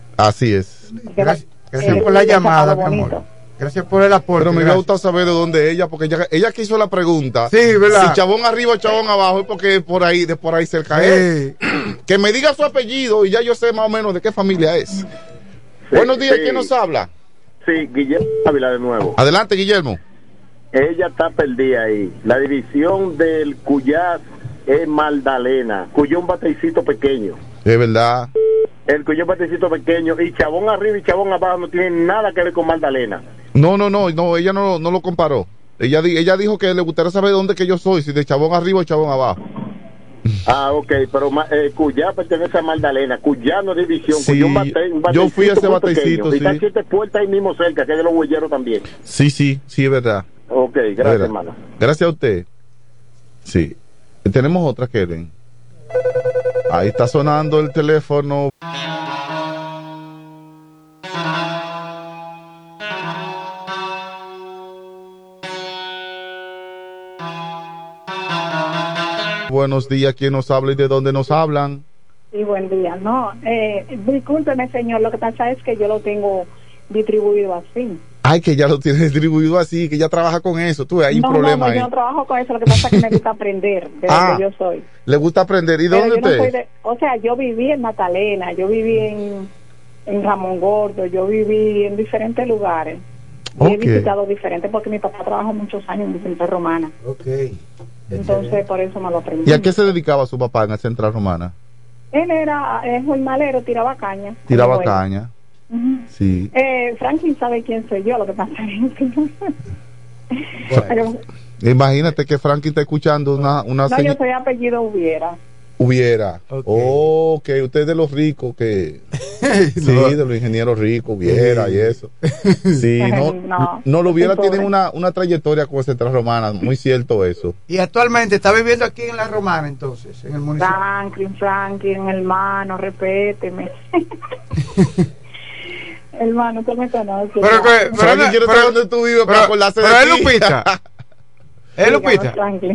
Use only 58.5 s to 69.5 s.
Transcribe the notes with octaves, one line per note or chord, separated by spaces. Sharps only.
E3
C#3
D#3
C#3
D#3
F#3
E3
D#3
E3
G#3
F#3
E3
F#3
F#3
F#3
E3
F#3
E3
D#3
E3
E3
G#3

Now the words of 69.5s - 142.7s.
Buenos días, ¿quién nos habla y de dónde nos hablan? Sí, buen día. No, eh, discúlpeme, señor, lo que pasa es que yo lo tengo distribuido así. Ay, que ya lo tiene distribuido así, que ya trabaja con eso. Tú, hay un no, problema no, no, ahí. yo no trabajo con eso, lo que pasa es que me gusta aprender de Ah. yo soy. Le gusta aprender. ¿Y Pero dónde no usted? soy de- o sea, yo viví en Magdalena, yo viví en, en Ramón Gordo, yo viví en diferentes lugares. Y Ok. he visitado diferentes porque mi papá trabajó muchos años en Vicente Romana. Ok. Entonces, por eso me lo aprendí. ¿Y a qué se dedicaba su papá en la central romana? Él era es jornalero, tiraba caña. Tiraba Bueno. caña. Ujú. Sí. Eh, Franklin sabe quién soy yo, lo que pasa es que... Pero- Imagínate que Frankie está escuchando una, una no, yo soy apellido Hubiera. Hubiera. Oh, que usted es de los ricos, que. sí, de los ingenieros ricos, hubiera y eso. Sí, no, No, no, lo hubiera tienen una, una trayectoria con Central Romana, muy cierto eso. Y actualmente está viviendo aquí en La Romana, entonces, en el municipio. Franklin, Franklin, hermano, repéteme. hermano, tú me conoces. Pero que- pero pero- saber dónde tú vives para pero- acordarse pero de ti. Lupita.